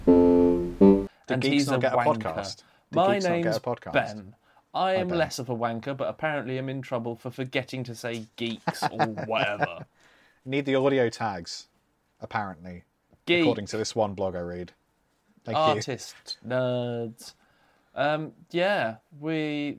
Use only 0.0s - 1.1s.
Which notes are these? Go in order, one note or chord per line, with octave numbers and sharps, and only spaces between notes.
F2
G2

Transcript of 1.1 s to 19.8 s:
do and geeks he's not a get a wanker. podcast? Do My geeks name's a podcast? Ben. I am Ben. less of a wanker, but apparently I'm in trouble for forgetting to say geeks or whatever. need the audio tags, apparently, Geek. according to this one blog I read. Thank you. artists, nerds. Um, yeah, we.